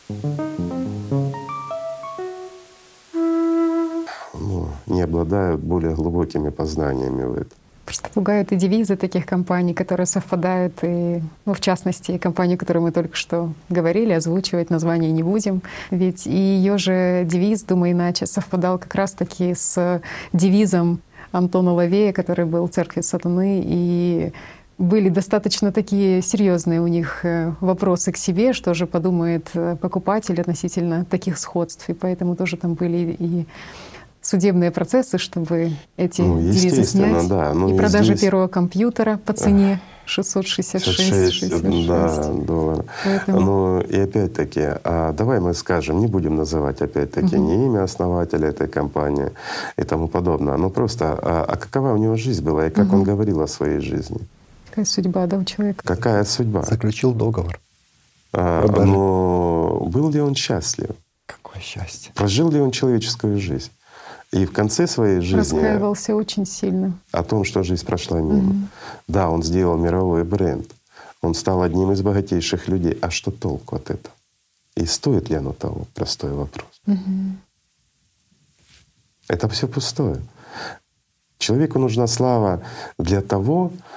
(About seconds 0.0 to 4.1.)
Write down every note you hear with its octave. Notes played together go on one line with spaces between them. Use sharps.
G#2
D3
D#4
F2
C4
G#2
C#3
A#5
D6
E5
C#6
F#4
E4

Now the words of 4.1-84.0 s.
ну, не обладают более глубокими познаниями в этом. Просто пугают и девизы таких компаний, которые совпадают, и, ну, в частности, компанию, которую мы только что говорили, озвучивать название не будем. Ведь и ее же девиз «Думай иначе» совпадал как раз-таки с девизом Антона Лавея, который был в церкви сатаны, и были достаточно такие серьезные у них э, вопросы к себе, что же подумает э, покупатель относительно таких сходств. И поэтому тоже там были и судебные процессы, чтобы эти ну, девизы снять. Да. Ну, и продажи здесь... первого компьютера по цене 666 66, да, долларов. Поэтому... Ну и опять-таки, а давай мы скажем, не будем называть опять-таки угу. не имя основателя этой компании и тому подобное, но просто, а, а какова у него жизнь была и как угу. он говорил о своей жизни? Какая судьба, да, у человека? Какая судьба? Заключил договор. А, но был ли он счастлив? Какое счастье. Прожил ли он человеческую жизнь? И в конце своей жизни... Раскаивался очень сильно. О том, что жизнь прошла мимо. Угу. Да, он сделал мировой бренд. Он стал одним из богатейших людей. А что толку от этого? И стоит ли оно того? Простой вопрос. Угу. Это все пустое. Человеку нужна слава для того,